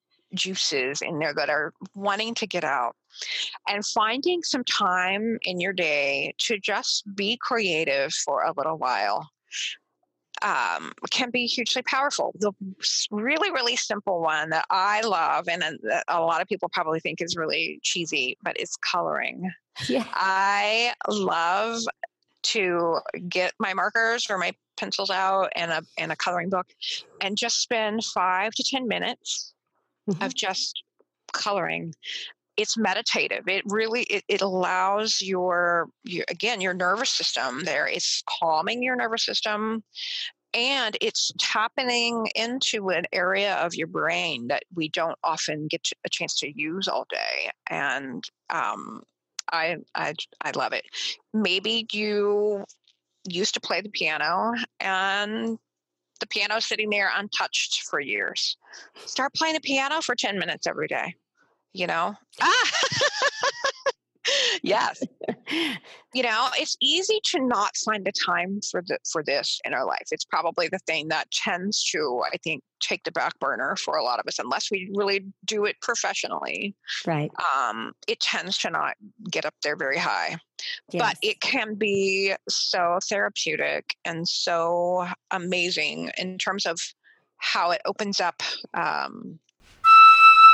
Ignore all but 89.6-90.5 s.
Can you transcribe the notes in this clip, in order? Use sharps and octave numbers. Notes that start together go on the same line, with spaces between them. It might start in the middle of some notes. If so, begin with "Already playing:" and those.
E6